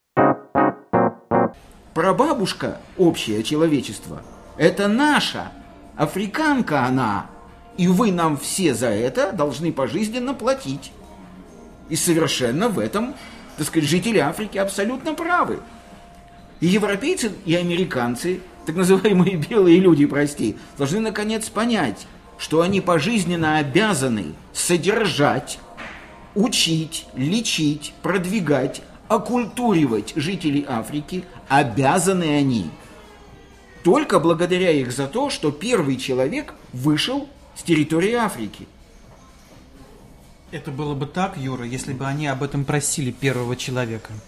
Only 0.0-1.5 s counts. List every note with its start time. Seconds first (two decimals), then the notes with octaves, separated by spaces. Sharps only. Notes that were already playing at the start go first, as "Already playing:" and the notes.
0.17 C#3 G#3 C4 D#4 F#4
0.55 C#3 G#3 C4 D#4 F#4
0.93 A#2 F#3 C4
1.31 A#2 F#3 C4